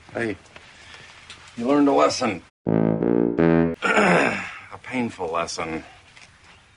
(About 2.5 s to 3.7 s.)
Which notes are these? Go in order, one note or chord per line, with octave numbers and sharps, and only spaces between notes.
A1
A#1
E2